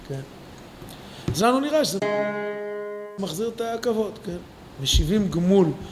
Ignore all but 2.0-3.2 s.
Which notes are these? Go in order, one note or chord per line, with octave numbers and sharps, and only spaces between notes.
G#3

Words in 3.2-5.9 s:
מחזיר את הכבוד, כן? משיבים גמול,